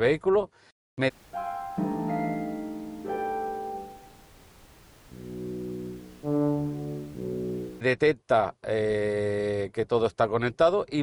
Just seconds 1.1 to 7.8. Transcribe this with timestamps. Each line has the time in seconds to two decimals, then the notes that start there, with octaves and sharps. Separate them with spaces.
1.33 F5 G5 G#5 C6 E6
1.77 E3 G3 A3 D4 D#4
2.08 D#5 F5 B6 C7
3.04 G4 A4 B4 D5 G5
5.10 B1
6.24 D3
6.56 D2
7.13 B1